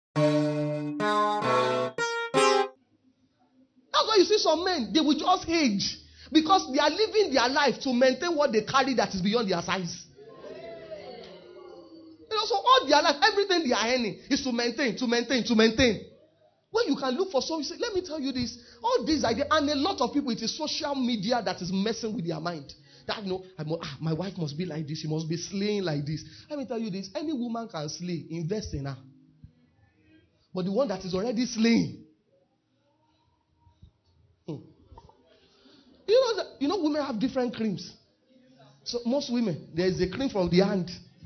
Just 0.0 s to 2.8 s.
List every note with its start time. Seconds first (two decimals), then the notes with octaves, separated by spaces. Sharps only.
0.16 D3
1.00 G#3
1.42 B2 A3
1.98 A#4
2.34 C4 G4 G#4